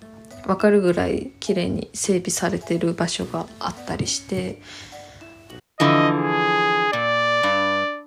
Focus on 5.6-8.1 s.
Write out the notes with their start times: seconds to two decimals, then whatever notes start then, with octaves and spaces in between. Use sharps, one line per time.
5.80 D3 E3 F3 D#5
6.19 G#4
6.93 A#2 D5
7.43 G2